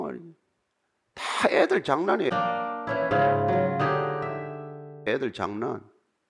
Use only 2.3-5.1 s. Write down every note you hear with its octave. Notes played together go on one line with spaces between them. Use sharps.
A#3 D4 A#4 G5
E3 C#4 E4
G#2 C#3 E4 F4
F#3 F4
D3 D#4 G4 G#4
E5